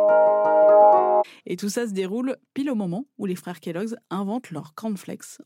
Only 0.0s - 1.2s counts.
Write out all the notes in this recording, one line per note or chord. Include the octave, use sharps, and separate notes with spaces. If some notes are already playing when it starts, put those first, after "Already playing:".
Already playing: G#3 D#4
C4 A#4
G#3
D#4 A#4
G#3
G#4
C4
G#3 F#4